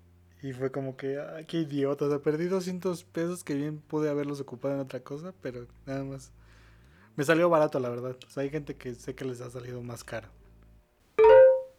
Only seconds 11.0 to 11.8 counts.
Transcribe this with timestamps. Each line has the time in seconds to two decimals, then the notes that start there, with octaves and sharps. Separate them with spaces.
11.19 A4
11.24 A#5
11.29 C5